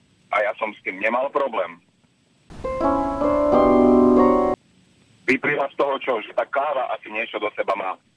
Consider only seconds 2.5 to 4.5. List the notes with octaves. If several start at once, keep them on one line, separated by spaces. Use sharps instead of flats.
C5
C#4 E4
D4 C5
B2 G4 C6
C5 C#5 F#5 A#5